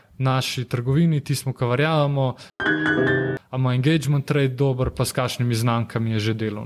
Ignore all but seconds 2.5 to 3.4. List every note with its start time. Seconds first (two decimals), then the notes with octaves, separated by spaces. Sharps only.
2.60 G6
2.66 D#3 F#6 G#6
2.86 F#6 G#6
2.97 C3
3.07 G6 A6